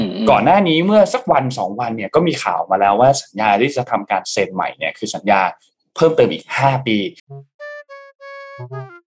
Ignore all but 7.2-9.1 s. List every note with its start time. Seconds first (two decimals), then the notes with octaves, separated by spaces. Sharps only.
7.30 C#3
7.59 D5
7.89 C#5
8.19 C#5
8.59 B2
8.70 C3 G#4
8.80 G4
8.89 F4